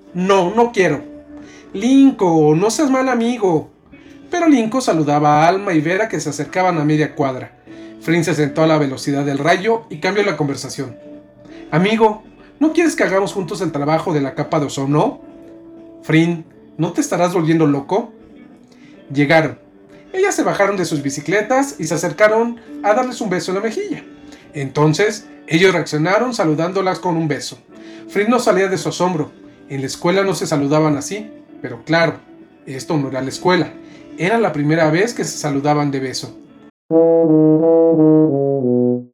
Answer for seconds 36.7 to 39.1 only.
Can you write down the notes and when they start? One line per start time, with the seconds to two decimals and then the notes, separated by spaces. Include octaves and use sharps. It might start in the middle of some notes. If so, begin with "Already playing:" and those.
36.91 E3
37.26 D#3
37.60 E3
37.94 D#3
38.29 C#3
38.62 B2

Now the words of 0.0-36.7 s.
No, no quiero. Linko, no seas mal amigo. Pero Linko saludaba a Alma y Vera que se acercaban a media cuadra. Flynn se sentó a la velocidad del rayo y cambió la conversación. Amigo, ¿no quieres que hagamos juntos el trabajo de la capa de ozono? Frin, ¿no te estarás volviendo loco? Llegaron. Ellas se bajaron de sus bicicletas y se acercaron a darles un beso en la mejilla. Entonces, ellos reaccionaron saludándolas con un beso. Frin no salía de su asombro. En la escuela no se saludaban así, pero claro, esto no era la escuela. Era la primera vez que se saludaban de beso